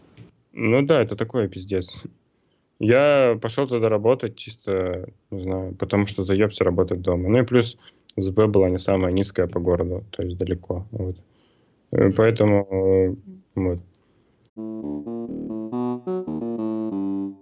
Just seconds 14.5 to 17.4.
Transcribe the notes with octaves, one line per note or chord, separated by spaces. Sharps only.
A2
D2
A#2
D#1
A2
B2
F#3
D#2
A#2
A2
G2